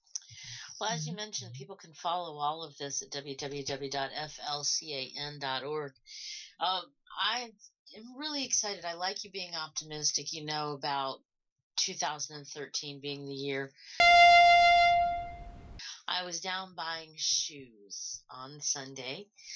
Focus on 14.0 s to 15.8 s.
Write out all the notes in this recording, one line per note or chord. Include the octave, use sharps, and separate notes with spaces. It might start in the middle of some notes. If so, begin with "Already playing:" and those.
Already playing: F5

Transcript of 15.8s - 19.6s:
I was down buying shoes on Sunday